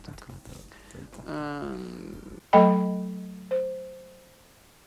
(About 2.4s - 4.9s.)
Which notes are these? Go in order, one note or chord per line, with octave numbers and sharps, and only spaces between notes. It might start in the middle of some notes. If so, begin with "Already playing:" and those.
F#3 A3 A4 D#5 G5 B5
C5